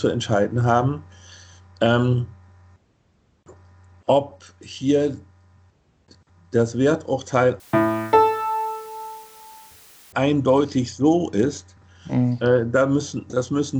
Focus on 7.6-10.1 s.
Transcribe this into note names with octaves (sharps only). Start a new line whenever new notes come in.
A2
A4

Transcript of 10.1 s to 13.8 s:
eindeutig so ist, mhm. äh, da müssen, das müssen